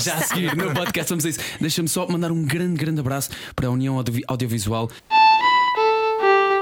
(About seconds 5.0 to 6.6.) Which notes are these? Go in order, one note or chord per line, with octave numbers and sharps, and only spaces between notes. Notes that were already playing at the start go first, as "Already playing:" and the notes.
A5
B5
A4
G4